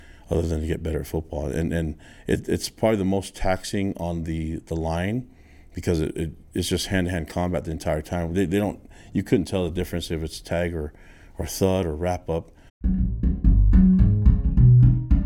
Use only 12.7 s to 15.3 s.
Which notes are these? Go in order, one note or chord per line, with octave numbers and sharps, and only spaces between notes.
F#3
A1
D2
G1
F#3
G#2
C#3
C#4
B2
D#4
D4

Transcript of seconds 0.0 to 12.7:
other than to get better at football. And and it, it's probably the most taxing on the, the line because it, it it's just hand to hand combat the entire time. They, they don't you couldn't tell the difference if it's tag or, or thud or wrap up.